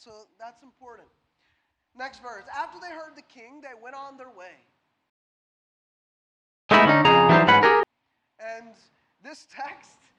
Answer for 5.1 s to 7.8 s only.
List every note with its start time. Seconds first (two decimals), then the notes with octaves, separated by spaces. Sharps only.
6.71 G#3 A3 B3 D#4 E4
6.86 D3 C#4 D#4
7.05 F2 C#3 G#4 A#5
7.29 E3 F#3 G3 A3 D#4 C5
7.48 G#2 C#4 B4 F#5 B5
7.63 G4 G#4 A#4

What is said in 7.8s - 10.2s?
And this text,